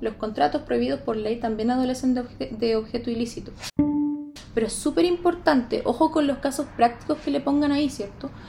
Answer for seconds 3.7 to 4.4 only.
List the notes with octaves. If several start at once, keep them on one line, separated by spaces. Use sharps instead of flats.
D4